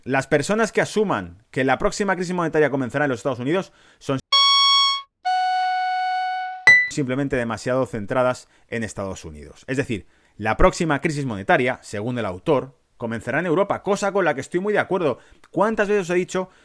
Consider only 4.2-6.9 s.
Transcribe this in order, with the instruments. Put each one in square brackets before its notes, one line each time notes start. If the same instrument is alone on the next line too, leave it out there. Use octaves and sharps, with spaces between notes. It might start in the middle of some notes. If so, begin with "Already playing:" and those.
[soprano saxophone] C#6
F#5
[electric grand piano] B6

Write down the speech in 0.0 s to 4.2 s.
Las personas que asuman que la próxima crisis monetaria comenzará en los Estados Unidos son